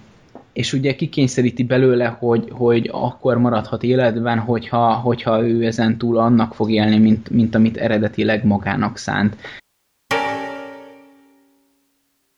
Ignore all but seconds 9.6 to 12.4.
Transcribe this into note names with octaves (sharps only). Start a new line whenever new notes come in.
C#4 G4 A4 A#4 D5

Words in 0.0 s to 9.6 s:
és ugye kikényszeríti belőle, hogy, hogy akkor maradhat életben, hogyha, hogyha ő ezen túl annak fog élni, mint, mint amit eredetileg magának szánt